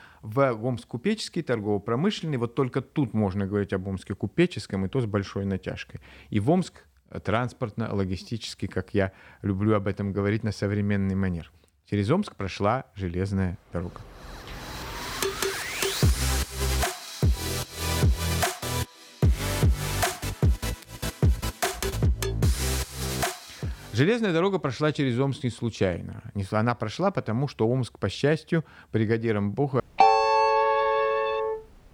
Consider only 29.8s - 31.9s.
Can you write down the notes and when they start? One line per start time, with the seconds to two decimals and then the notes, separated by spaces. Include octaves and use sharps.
30.00 A4 C#5 G5 A5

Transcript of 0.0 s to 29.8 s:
в Омск купеческий, торгово-промышленный. Вот только тут можно говорить об Омске купеческом, и то с большой натяжкой. И в Омск транспортно-логистический, как я люблю об этом говорить на современный манер. Через Омск прошла железная дорога. Железная дорога прошла через Омск не случайно. Она прошла потому, что Омск, по счастью, бригадиром Бух...